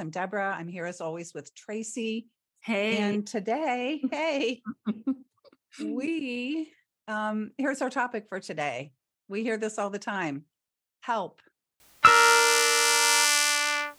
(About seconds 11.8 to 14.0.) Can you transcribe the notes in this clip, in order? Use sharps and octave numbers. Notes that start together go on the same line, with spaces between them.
D4 A#4 E6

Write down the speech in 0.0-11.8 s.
I'm Deborah. I'm here as always with Tracy. Hey. And today, hey, we, um, here's our topic for today. We hear this all the time help.